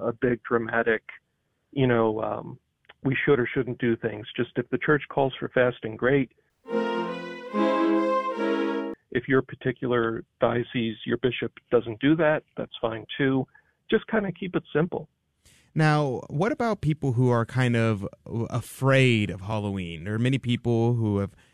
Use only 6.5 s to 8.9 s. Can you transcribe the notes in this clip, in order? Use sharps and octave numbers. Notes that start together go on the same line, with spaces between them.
F3 A3 C4 A#4
B4
G#3 C#4 E4 C5
C5
G#3 C#4 E4 A#4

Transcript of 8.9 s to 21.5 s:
If your particular diocese, your bishop doesn't do that, that's fine too. Just kind of keep it simple. Now, what about people who are kind of afraid of Halloween? There are many people who have